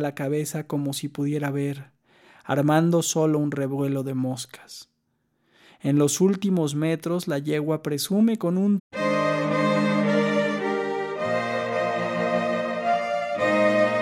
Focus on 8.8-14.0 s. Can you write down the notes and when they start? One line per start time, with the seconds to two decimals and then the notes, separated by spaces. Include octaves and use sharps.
8.95 D#3 G#3 D4 C5 D#5
9.50 C5 D#5
10.06 A#4 D5
10.61 G4 A#4
11.17 A#2 F3 A#3 C5 D#5
11.73 C5 D#5
12.84 D5 F5
13.39 A#2 G#3 D#4 C5 D#5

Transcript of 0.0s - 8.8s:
la cabeza como si pudiera ver, armando solo un revuelo de moscas. En los últimos metros la yegua presume con un